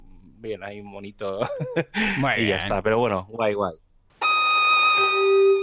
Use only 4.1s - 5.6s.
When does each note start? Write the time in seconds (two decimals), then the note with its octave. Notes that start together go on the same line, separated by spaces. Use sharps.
4.22 D#6
4.98 G4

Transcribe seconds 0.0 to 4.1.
bien ahí, bonito. y ya está, pero bueno, guay, guay.